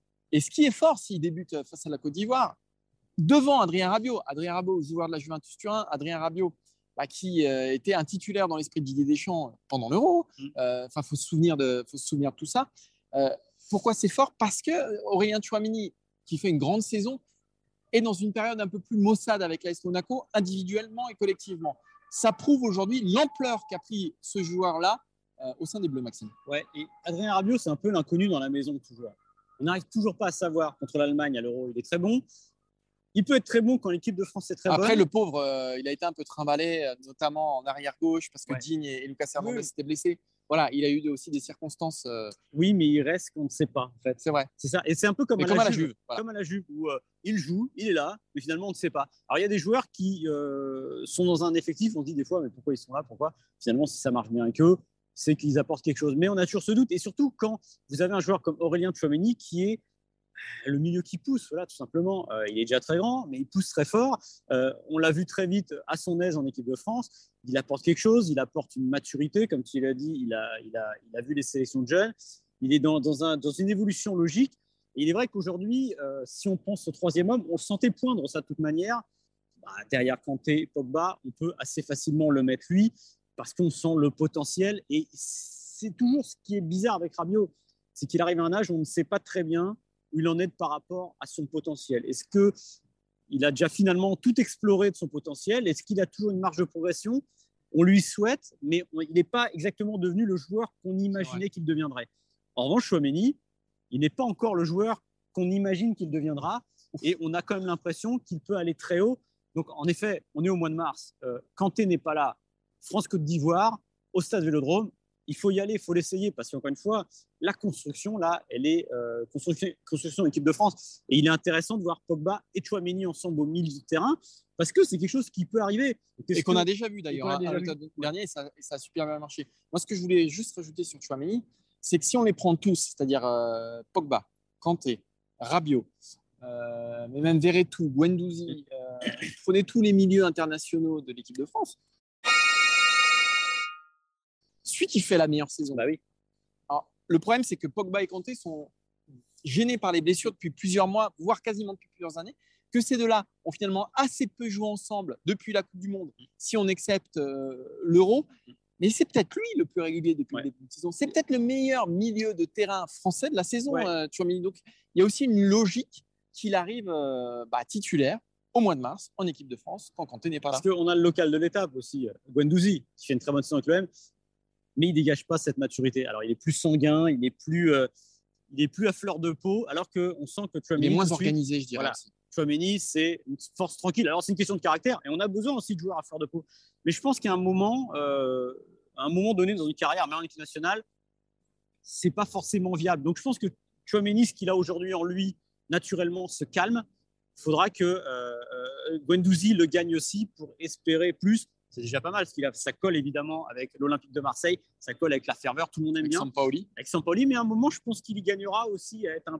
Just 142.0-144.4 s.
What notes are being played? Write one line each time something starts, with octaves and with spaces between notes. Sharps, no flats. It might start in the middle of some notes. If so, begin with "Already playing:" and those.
D#6 F6 A#6 C#7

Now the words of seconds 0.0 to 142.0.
Et ce qui est fort s'il débute face à la Côte d'Ivoire, devant Adrien Rabiot, Adrien Rabiot, joueur de la Juventus Turin, Adrien Rabiot, bah, qui euh, était un titulaire dans l'esprit de Didier Deschamps pendant l'Euro. Enfin, euh, il faut se souvenir de, faut se souvenir de tout ça. Euh, pourquoi c'est fort? Parce que Aurélien Chouamini, qui fait une grande saison, et dans une période un peu plus maussade avec l'AS Monaco, individuellement et collectivement. Ça prouve aujourd'hui l'ampleur qu'a pris ce joueur-là euh, au sein des Bleus, Maxime. Ouais, et Adrien Rabiot, c'est un peu l'inconnu dans la maison toujours. On n'arrive toujours pas à savoir contre l'Allemagne à l'Euro, il est très bon. Il peut être très bon quand l'équipe de France est très Après, bonne. le pauvre, euh, il a été un peu trimballé, euh, notamment en arrière gauche, parce que Ouais. Digne et, et Lucas Hernandez Oui. s'étaient blessés. Voilà, il a eu aussi des circonstances. euh, Oui, mais il reste qu'on ne sait pas, en fait. c'est vrai. C'est ça. Et c'est un peu comme, à, comme la à la Juve. Juve. voilà. Comme à la Juve, où euh, il joue, il est là, mais finalement, on ne sait pas. Alors, il y a des joueurs qui sont dans un effectif, on se dit des fois, mais pourquoi ils sont là Pourquoi? Finalement, si ça marche bien avec eux, c'est qu'ils apportent quelque chose. Mais on a toujours ce doute. Et surtout, quand vous avez un joueur comme Aurélien Tchouameni qui est euh, le milieu qui pousse, voilà, tout simplement. Euh, il est déjà très grand, mais il pousse très fort. Euh, on l'a vu très vite à son aise en équipe de France. Il apporte quelque chose, il apporte une maturité, comme tu l'as dit, il a, il, a, il a vu les sélections de jeunes. Il est dans, dans, un, dans une évolution logique. Et il est vrai qu'aujourd'hui, si on pense au troisième homme, on sentait poindre ça de toute manière. Bah, derrière Kanté, Pogba, on peut assez facilement le mettre lui parce qu'on sent le potentiel. Et c'est toujours ce qui est bizarre avec Rabiot, c'est qu'il arrive à un âge où on ne sait pas très bien où il en est par rapport à son potentiel. Est-ce que il a déjà finalement tout exploré de son potentiel? Est-ce qu'il a toujours une marge de progression? On lui souhaite, mais il n'est pas exactement devenu le joueur qu'on imaginait qu'il deviendrait. En revanche, Chouameni, il n'est pas encore le joueur qu'on imagine qu'il deviendra, et on a quand même l'impression qu'il peut aller très haut. Donc, en effet, on est au mois de mars. Euh, Kanté n'est pas là. France-Côte d'Ivoire, au stade Vélodrome, il faut y aller, il faut l'essayer, parce qu'encore une fois, la construction, là, elle est euh, construction, construction équipe de France. Et il est intéressant de voir Pogba et Chouameni ensemble au milieu du terrain, parce que c'est quelque chose qui peut arriver. Et qu'on a déjà vu d'ailleurs hein, à l'automne dernier, et ça, et ça a super bien marché. Moi, ce que je voulais juste rajouter sur Chouameni, c'est que si on les prend tous, c'est-à-dire euh, Pogba, Kanté, Rabiot, euh, mais même Verretou, Guendouzi, euh, prenez tous les milieux internationaux de l'équipe de France,